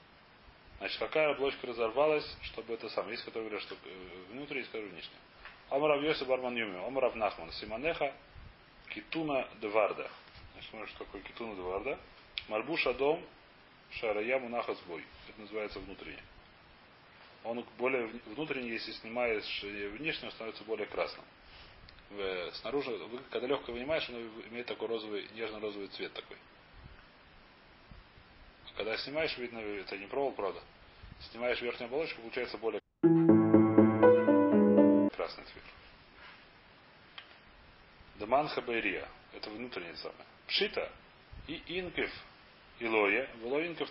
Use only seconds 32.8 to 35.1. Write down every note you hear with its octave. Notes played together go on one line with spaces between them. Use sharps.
E3
A2
A2
A2
B4
D4
G#3
D4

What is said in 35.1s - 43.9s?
красный цвет. Деманха Байрия. Это внутреннее самое. Пшита и инкев Илоя, Велоинкев